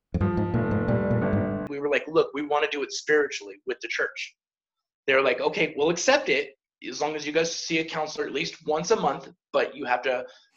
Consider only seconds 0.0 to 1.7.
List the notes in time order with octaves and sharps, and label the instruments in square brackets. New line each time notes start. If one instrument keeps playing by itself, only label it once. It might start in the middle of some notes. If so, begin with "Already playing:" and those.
[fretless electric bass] F2
[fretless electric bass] G2 [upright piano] F3
[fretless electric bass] G#2
[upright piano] F1 [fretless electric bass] A#2
[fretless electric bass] G#2
[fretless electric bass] A#2 [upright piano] G3
[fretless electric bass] A#2
[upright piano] G1
[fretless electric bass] G#2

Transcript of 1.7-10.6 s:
We were like look we want to do it spiritually with the church. They're like okay we'll accept it as long as you guys see a counselor at least once a month, but you have to